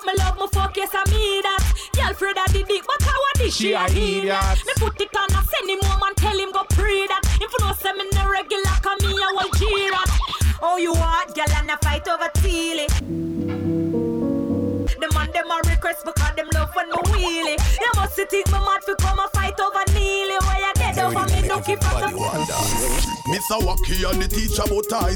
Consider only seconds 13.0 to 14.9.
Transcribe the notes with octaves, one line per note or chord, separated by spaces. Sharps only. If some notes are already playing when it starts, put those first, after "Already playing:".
Already playing: F#2 B3 D4
E3
G2
E3
A#3
C#4
G2